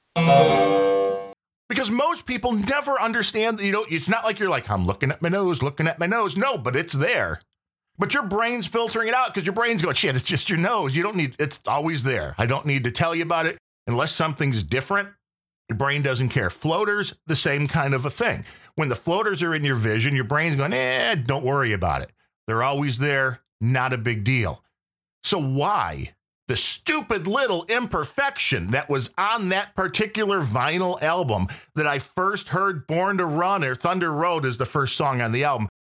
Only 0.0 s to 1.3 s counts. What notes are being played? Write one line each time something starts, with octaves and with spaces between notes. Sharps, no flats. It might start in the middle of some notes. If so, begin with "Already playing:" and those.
E3
C#3
D#3
G2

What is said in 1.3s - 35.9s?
Because most people never understand, that you know, it's not like you're like, I'm looking at my nose, looking at my nose. No, but it's there. But your brain's filtering it out because your brain's going, shit, it's just your nose. You don't need, it's always there. I don't need to tell you about it unless something's different. Your brain doesn't care. Floaters, the same kind of a thing. When the floaters are in your vision, your brain's going, eh, don't worry about it. They're always there, not a big deal. So why the stupid little imperfection that was on that particular vinyl album that I first heard Born to Run or Thunder Road is the first song on the album.